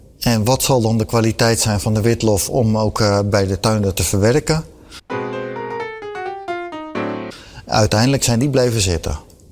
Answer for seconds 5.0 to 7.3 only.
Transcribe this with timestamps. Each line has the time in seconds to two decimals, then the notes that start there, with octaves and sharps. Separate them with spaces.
5.10 B2 G#3 C4 B4
5.33 C5
5.56 A#4
5.70 A#4
5.80 A4
6.02 G#4
6.15 F#4
6.26 G4
6.48 F4
6.72 D#4
6.95 A2 F#3 A3 C4 D4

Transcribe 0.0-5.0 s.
en wat zal dan de kwaliteit zijn van de witlof om ook eh, bij de tuinder te verwerken?